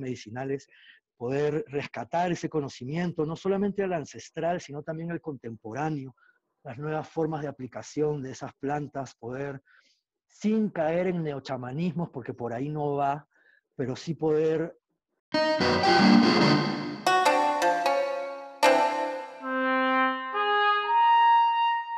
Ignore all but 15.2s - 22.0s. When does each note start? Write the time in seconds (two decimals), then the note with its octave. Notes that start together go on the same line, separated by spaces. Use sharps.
15.34 D#4
15.60 F#2 F#4 B4
15.83 F4 G4 G5
15.99 G3 A#3 D4
16.23 A3 B3 F4 G4 G#4
16.41 D3 G#3 D4 D#4
17.06 F#4
17.25 C4 D4
17.62 F3
17.86 C#4
18.63 E3 C4 D4
19.43 C4
20.35 G#4
20.84 A#5